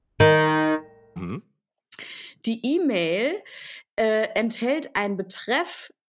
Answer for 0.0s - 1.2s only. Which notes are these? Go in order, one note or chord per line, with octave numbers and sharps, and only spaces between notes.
D#3